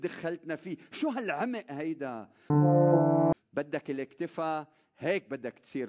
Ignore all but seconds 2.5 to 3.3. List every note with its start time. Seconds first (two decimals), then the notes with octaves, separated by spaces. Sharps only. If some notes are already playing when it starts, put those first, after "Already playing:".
Already playing: D3
2.61 F3
2.93 E3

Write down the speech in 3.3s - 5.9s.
بدك الاكتفاء؟ هيك بدك تصير